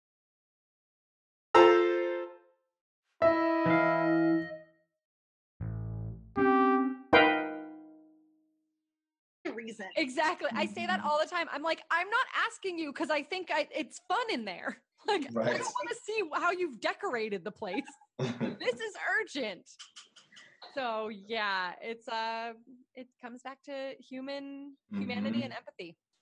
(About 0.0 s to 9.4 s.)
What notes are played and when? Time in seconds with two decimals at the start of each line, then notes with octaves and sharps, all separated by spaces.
1.54 F4 A4 C5 A#5 E6
3.22 E4 D#5 E5
3.66 E3 F5
5.61 A1
6.37 C4 C#4 G4
7.13 D#4 A#4 B4 F5 G5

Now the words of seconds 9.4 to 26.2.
a reason. Exactly. I say that mm-hmm. all the time. I'm like, I'm not asking you because I think I, it's fun in there. Like, right. I want to see how you've decorated the place. this is urgent so yeah it's uh it comes back to human humanity mm-hmm. and empathy.